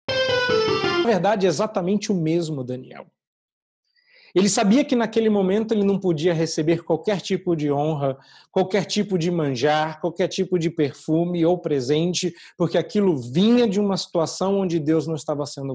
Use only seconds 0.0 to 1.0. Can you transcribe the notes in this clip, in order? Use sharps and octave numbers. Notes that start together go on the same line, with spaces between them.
C5
B4
A4
G4
F4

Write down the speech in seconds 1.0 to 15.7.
verdade, exatamente o mesmo Daniel. Ele sabia que naquele momento ele não podia receber qualquer tipo de honra, qualquer tipo de manjar, qualquer tipo de perfume ou presente, porque aquilo vinha de uma situação onde Deus não estava sendo